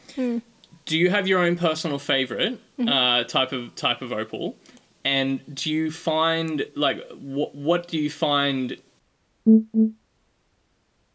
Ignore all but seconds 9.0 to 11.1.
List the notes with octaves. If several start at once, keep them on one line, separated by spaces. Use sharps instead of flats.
A3
A3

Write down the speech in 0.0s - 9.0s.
Do you have your own personal favorite uh, type of type of opal? And do you find like what what do you find?